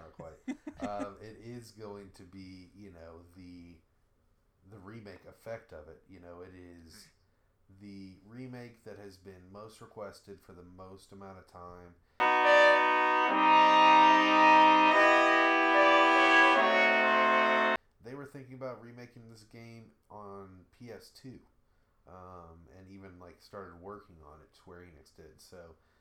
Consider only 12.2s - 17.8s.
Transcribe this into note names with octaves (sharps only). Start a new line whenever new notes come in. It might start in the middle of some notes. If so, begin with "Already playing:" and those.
Already playing: B3 D#4 F#4
D5
G3 C4 D#4
D#5
B3 E4 G4 D#5
D5
C#5
A3 C4 D#4 F#4 C#5
C5